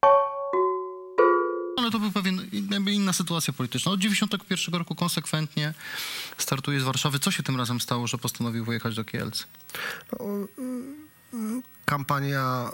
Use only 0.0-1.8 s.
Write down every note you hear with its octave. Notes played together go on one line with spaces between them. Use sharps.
C#5 G5 A5 C#6
F#4
F4 G#4 A4 B4 C5